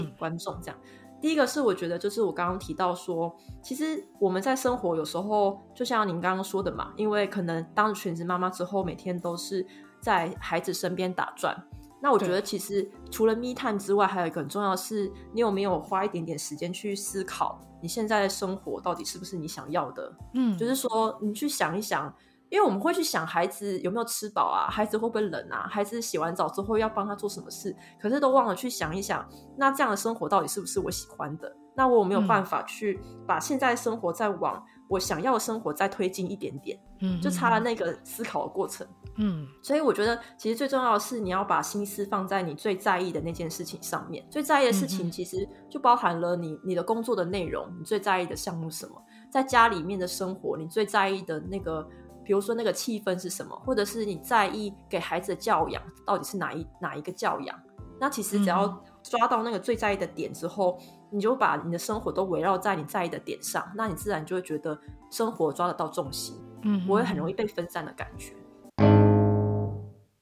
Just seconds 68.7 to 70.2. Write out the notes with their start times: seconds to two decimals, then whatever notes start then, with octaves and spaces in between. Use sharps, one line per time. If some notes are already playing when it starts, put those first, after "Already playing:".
68.79 G#1 G#2 D4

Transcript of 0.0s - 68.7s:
观众。这样，第一个是我觉得，就是我刚刚提到说，其实我们在生活有时候，就像您刚刚说的嘛，因为可能当全职妈妈之后，每天都是在孩子身边打转。那我觉得，其实除了 me time 之外，还有一个很重要的是，你有没有花一点点时间去思考，你现在的生活到底是不是你想要的？嗯，就是说，你去想一想，因为我们会去想孩子有没有吃饱啊，孩子会不会冷啊，孩子洗完澡之后要帮他做什么事，可是都忘了去想一想，那这样的生活到底是不是我喜欢的？那我有没有办法去把现在的生活再往我想要的生活再推进一点点？嗯，就差了那个思考的过程。嗯，所以我觉得其实最重要的是你要把心思放在你最在意的那件事情上面。最在意的事情其实就包含了你你的工作的内容，你最在意的项目什么，在家里面的生活，你最在意的那个，比如说那个气氛是什么，或者是你在意给孩子的教养到底是哪一哪一个教养。那其实只要抓到那个最在意的点之后，你就把你的生活都围绕在你在意的点上，那你自然就会觉得生活抓得到重心，嗯，我会很容易被分散的感觉。